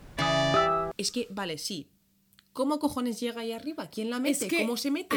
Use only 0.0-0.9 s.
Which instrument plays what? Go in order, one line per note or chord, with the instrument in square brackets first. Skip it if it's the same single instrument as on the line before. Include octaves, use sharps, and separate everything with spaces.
[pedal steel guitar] C#3 D#6 [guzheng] E3 [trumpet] D5
[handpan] G4 E5 [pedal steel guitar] D#6 E6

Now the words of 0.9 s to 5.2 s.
es que, vale, sí. ¿Cómo cojones llega ahí arriba? ¿Quién la mete? Es que ¿Cómo se mete?